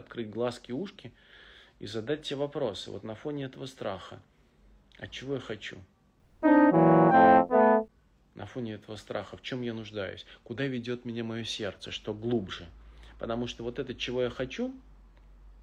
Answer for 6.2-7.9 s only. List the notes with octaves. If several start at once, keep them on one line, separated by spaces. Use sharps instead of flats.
C4 D4 D#4
A#2 E3 F#3
F2 A2 C4 G5
A3 B3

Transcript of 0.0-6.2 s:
открыть глазки, ушки и задать те вопросы. Вот на фоне этого страха. А чего я хочу?